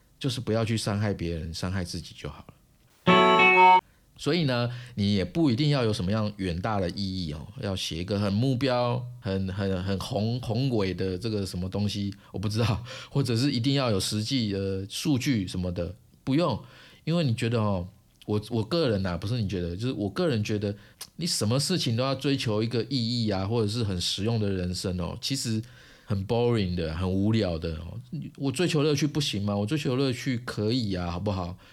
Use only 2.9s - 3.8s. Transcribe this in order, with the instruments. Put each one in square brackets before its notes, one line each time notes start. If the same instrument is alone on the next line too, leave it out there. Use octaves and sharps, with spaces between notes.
[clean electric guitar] F#3 B3 E4 [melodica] A4 C#5
[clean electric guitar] F#4
[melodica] F#3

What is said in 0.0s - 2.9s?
就是不要去伤害别人，伤害自己就好了。